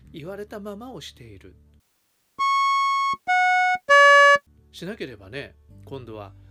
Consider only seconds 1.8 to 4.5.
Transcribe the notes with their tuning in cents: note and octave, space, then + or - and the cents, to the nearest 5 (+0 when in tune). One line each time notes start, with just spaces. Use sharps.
C#6 -15
F#5 -20
C#5 +45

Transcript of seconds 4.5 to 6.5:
しなければね今度は